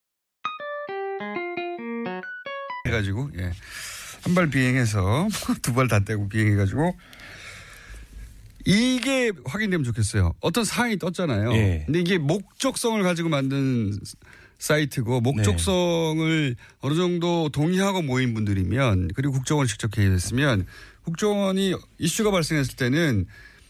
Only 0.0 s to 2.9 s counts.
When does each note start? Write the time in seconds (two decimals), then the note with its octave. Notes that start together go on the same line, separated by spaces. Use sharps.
0.45 D#6
0.60 D5
0.89 G4
1.20 G#3
1.36 F4
1.57 F4
1.78 A#3
2.06 F#3
2.23 F#6
2.46 C#5
2.70 B5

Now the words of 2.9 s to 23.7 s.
해가지고 예. 한 발 비행해서 두 발 다 떼고 비행해가지고 이게 확인되면 좋겠어요. 어떤 사항이 떴잖아요. 예. 근데 이게 목적성을 가지고 만든 사이트고 목적성을 어느 정도 동의하고 모인 분들이면 그리고 국정원이 직접 개입했으면 국정원이 이슈가 발생했을 때는